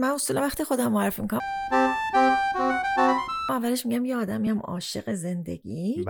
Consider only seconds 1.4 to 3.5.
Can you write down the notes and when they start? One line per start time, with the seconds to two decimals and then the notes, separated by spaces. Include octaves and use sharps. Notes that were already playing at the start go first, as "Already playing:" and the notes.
Already playing: G5
1.71 C4 G4 A5
2.14 C4 G4 G5
2.55 C4 F#4
2.69 F#5
2.83 G5
2.97 C4 F#4 A5
3.08 B5
3.17 C6
3.28 E6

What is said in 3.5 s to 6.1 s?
اولش میگم یه آدمی هم عاشق زندگی.